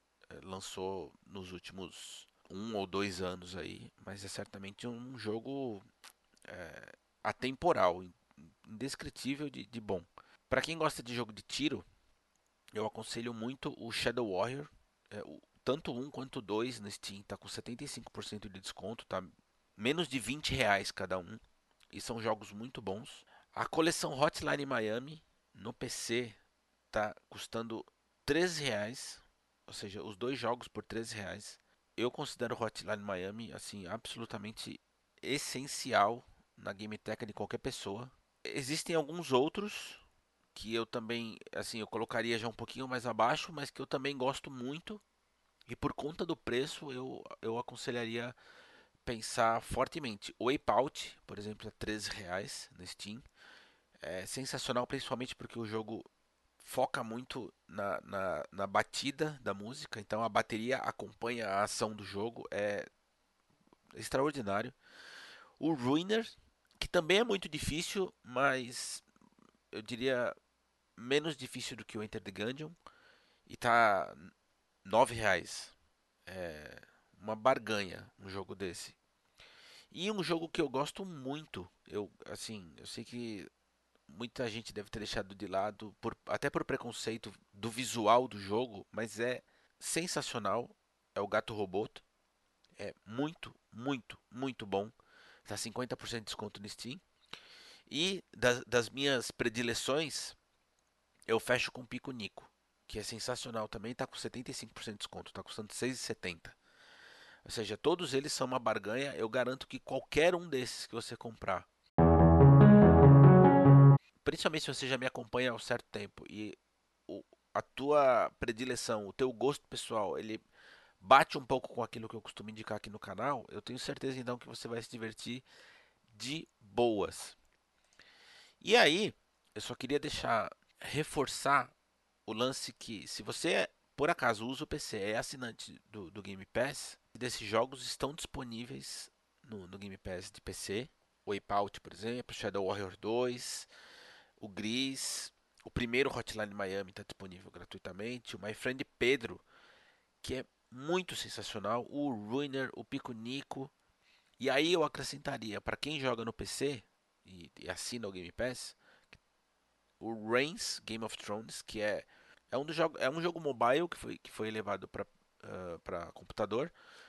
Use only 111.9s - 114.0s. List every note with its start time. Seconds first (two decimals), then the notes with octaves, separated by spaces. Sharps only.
111.98 E2
112.19 E2
112.40 C#3
112.61 G#3
112.82 E2
113.02 C#3
113.23 F#3
113.44 C#4
113.65 C#3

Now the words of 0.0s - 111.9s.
é, lançou nos últimos um ou dois anos aí, mas é certamente um jogo é, atemporal, indescritível de, de bom. Para quem gosta de jogo de tiro, eu aconselho muito o Shadow Warrior. É, o, tanto um quanto dois no Steam está com 75% de desconto, tá menos de 20 reais cada um e são jogos muito bons. A coleção Hotline Miami no PC está custando 13 reais, ou seja, os dois jogos por 13 reais. Eu considero Hotline Miami assim absolutamente essencial na game tech de qualquer pessoa. Existem alguns outros que eu também assim eu colocaria já um pouquinho mais abaixo, mas que eu também gosto muito. E por conta do preço, eu, eu aconselharia pensar fortemente. O Wipeout, por exemplo, é 13 reais no Steam. É sensacional, principalmente porque o jogo foca muito na, na, na, batida da música, então a bateria acompanha a ação do jogo, é extraordinário. O Ruiner, que também é muito difícil, mas eu diria menos difícil do que o Enter the Gungeon, e tá 9 reais. É uma barganha um jogo desse. E um jogo que eu gosto muito, eu assim, eu sei que muita gente deve ter deixado de lado, por, até por preconceito do visual do jogo, mas é sensacional. É o Gato Roboto. É muito, muito, muito bom. Tá 50% de desconto no Steam. E das, das minhas predileções, eu fecho com Pico Nico, que é sensacional também, tá com 75% de desconto, tá custando 6,70. Ou seja, todos eles são uma barganha. Eu garanto que qualquer um desses que você comprar,